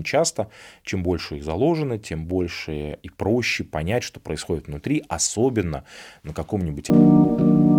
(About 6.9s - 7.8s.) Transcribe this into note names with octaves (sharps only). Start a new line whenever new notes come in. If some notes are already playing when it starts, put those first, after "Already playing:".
Already playing: D#3 F#3 A#3 D4
D#3 F#3 A#3 D4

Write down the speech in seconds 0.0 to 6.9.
часто, чем больше их заложено, тем больше и проще понять, что происходит внутри, особенно на каком-нибудь